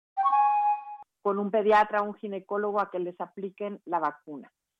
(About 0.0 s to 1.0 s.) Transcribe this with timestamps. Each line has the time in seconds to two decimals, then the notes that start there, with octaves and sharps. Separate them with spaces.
0.17 G5
0.24 C#6
0.31 G#5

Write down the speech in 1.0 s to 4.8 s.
con un pediatra o un ginecólogo a que les apliquen la vacuna.